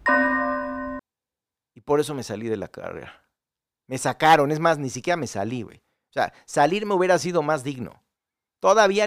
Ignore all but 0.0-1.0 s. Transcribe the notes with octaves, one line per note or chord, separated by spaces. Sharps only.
C4 D5 B5 C6 A#6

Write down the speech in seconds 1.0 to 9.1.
y por eso me salí de la carrera. Me sacaron, es más, ni siquiera me salí, güey. O sea, salir me hubiera sido más digno. Todavía